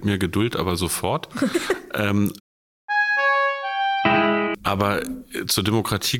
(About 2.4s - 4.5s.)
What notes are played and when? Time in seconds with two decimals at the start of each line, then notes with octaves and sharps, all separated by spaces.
2.89 G#5
3.18 C#5
3.63 G5
4.05 G#3 E4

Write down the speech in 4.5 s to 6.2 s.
aber zur Demokratie